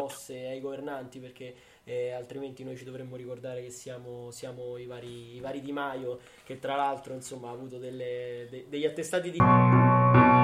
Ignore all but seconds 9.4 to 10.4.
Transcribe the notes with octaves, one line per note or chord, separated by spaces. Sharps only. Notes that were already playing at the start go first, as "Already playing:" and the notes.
Already playing: B2 F#3 C6 C#6
B2
B2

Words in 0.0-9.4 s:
mosse ai governanti, perché eh, altrimenti noi ci dovremmo ricordare che siamo, siamo i, vari, i vari Di Maio, che tra l'altro insomma, ha avuto delle- de- degli attestati di